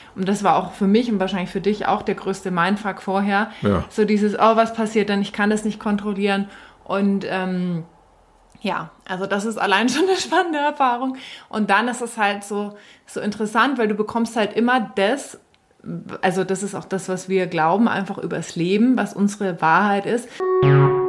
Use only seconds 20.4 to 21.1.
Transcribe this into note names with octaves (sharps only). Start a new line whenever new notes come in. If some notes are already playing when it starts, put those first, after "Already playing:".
Already playing: F#4
C#3